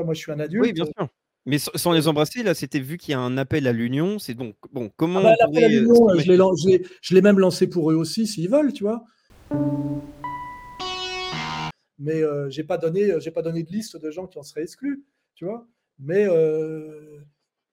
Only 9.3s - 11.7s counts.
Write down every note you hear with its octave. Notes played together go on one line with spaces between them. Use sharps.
C#3 D4
B5
F#4
D#2